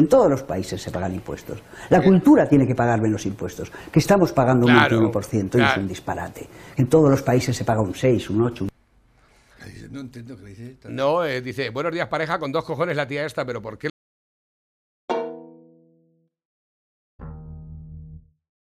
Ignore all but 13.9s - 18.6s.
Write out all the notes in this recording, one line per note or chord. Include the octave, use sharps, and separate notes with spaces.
E3 B3 A#4
E1 D#2 D#3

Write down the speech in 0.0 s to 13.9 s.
En todos los países se pagan impuestos. La cultura tiene que pagar menos impuestos, que estamos pagando un Claro, 21% y es un disparate. En todos los países se paga un 6, un 8, un No entiendo qué dice. No, eh, dice, buenos días pareja, con dos cojones la tía esta, pero ¿por qué